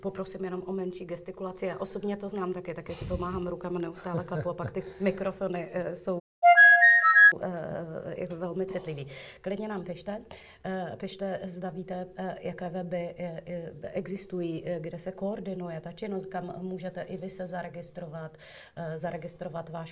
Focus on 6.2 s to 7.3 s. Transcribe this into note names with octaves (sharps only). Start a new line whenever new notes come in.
F5
G#6
A#6
E6
G#6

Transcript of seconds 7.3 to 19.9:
uh, velmi citlivý. Klidně nám pište, uh, pište, zda víte, uh, jaké weby uh, existují, uh, kde se koordinuje ta činnost, kam můžete i vy se zaregistrovat, uh, zaregistrovat váš